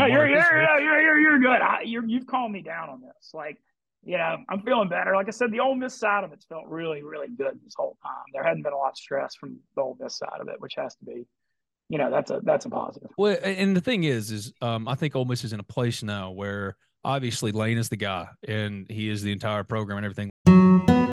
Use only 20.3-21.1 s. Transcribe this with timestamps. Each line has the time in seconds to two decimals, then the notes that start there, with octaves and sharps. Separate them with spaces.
20.47 F#3
20.88 B3